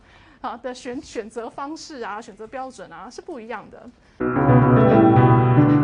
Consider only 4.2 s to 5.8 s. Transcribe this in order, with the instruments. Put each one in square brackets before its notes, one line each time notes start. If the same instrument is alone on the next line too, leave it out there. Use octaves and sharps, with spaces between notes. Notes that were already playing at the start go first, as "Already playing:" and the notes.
Already playing: [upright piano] B1 B2
C#2 C#3
B2 B3
B2 B3
A3
G3
A2 A3
B2 B3
D3 D4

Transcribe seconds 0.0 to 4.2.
啊的选选择方式啊，选择标准啊是不一样的。